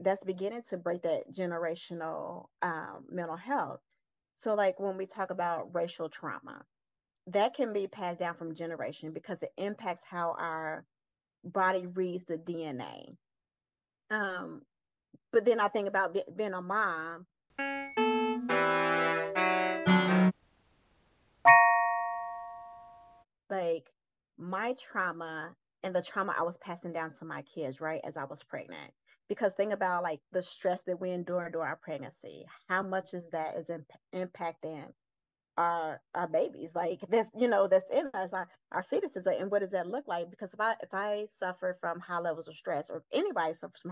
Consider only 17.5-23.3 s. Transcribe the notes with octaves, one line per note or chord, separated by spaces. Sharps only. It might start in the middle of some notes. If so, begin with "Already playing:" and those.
C#4 C#7
A#3 B3 A4
E3 C4 G4 D5
F#3 E4
F2 F#3 D4
A2 D#3 F3
F5 A#5 C#6 A#6 C#7 D#7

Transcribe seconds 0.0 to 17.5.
That's beginning to break that generational um, mental health. So, like when we talk about racial trauma, that can be passed down from generation because it impacts how our body reads the DNA. Um, but then I think about being a mom,